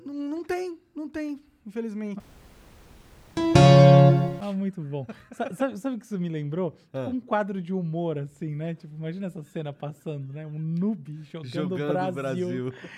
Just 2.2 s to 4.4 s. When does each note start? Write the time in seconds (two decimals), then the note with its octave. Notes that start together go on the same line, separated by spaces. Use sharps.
3.37 E4
3.55 C#3 F3 C#4 F4 C#5 A5